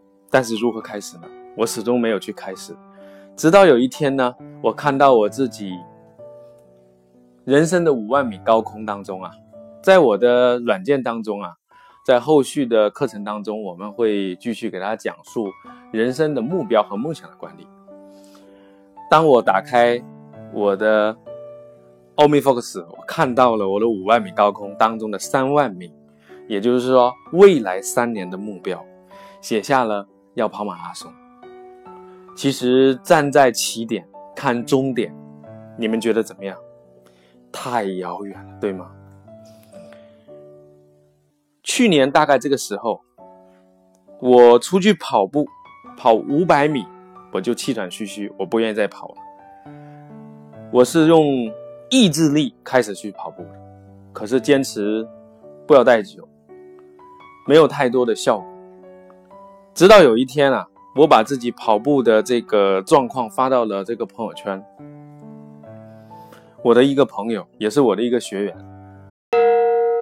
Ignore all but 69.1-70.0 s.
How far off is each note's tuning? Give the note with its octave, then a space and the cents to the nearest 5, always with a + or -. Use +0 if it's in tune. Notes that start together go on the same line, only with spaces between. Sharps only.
A#4 +0 F#5 -45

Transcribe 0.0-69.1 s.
但是如何开始呢？我始终没有去开始。直到有一天呢，我看到我自己人生的五万米高空当中啊，在我的软件当中啊。在后续的课程当中，我们会继续给大家讲述人生的目标和梦想的管理。当我打开我的 OmniFocus，我看到了我的五万米高空当中的三万米，也就是说未来三年的目标，写下了要跑马拉松。其实站在起点看终点，你们觉得怎么样？太遥远了，对吗？去年大概这个时候，我出去跑步，跑五百米，我就气喘吁吁，我不愿意再跑了。我是用意志力开始去跑步的，可是坚持不了太久，没有太多的效果。直到有一天啊，我把自己跑步的这个状况发到了这个朋友圈，我的一个朋友，也是我的一个学员，